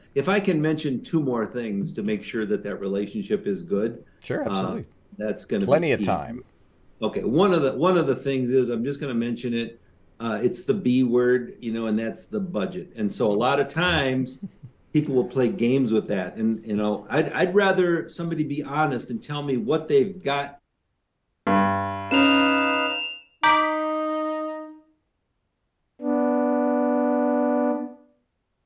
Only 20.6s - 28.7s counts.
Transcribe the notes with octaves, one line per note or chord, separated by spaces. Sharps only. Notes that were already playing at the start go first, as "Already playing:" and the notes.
G2
C#4 D#4 B4 F5 E7 F7
D#4 A#5 D6 G6 B6 D7
B3 D4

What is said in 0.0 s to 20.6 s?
If I can mention two more things to make sure that that relationship is good. Sure, uh, absolutely. Uh, that's going to be plenty of time. Okay. One of the one of the things is I'm just going to mention it. Uh, it's the B word, you know, and that's the budget. And so a lot of times people will play games with that. And you know, I'd I'd rather somebody be honest and tell me what they've got